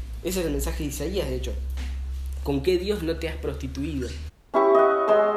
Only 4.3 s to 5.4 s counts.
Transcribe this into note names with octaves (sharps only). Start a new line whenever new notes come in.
C#4 E4 G4 C#6
D#5 F#5
G#3 D#5 C6 E6